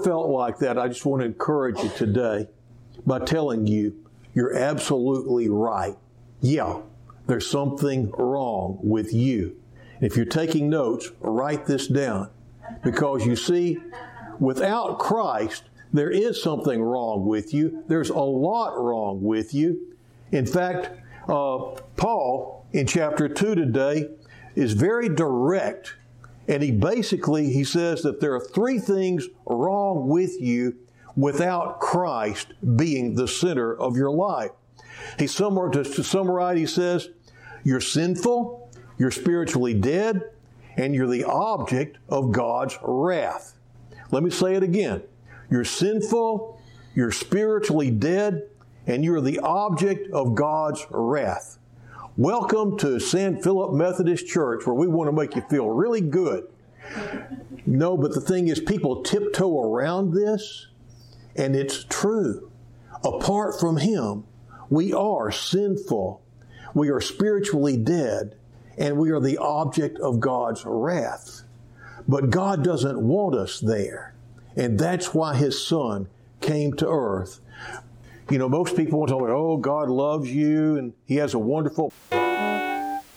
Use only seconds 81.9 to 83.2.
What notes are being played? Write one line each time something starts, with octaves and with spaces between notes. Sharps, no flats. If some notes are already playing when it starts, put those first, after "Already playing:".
D4 F4 F#4 G#4 B4
G#3
G5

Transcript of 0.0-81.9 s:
felt like that, I just want to encourage you today by telling you you're absolutely right. Yeah, there's something wrong with you. If you're taking notes, write this down. Because you see, without Christ, there is something wrong with you. There's a lot wrong with you. In fact, uh, Paul in chapter 2 today is very direct and he basically he says that there are three things wrong with you without Christ being the center of your life. He somewhere to, to summarize, he says, you're sinful, you're spiritually dead, and you're the object of God's wrath. Let me say it again. You're sinful, you're spiritually dead, and you're the object of God's wrath. Welcome to San Philip Methodist Church, where we want to make you feel really good. No, but the thing is, people tiptoe around this, and it's true. Apart from Him, we are sinful, we are spiritually dead, and we are the object of God's wrath. But God doesn't want us there. And that's why His Son came to earth. You know, most people want to talk about, oh, God loves you and He has a wonderful